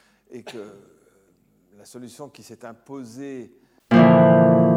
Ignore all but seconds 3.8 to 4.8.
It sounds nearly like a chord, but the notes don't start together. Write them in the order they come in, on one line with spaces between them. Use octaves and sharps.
A#2 F3 E3 D3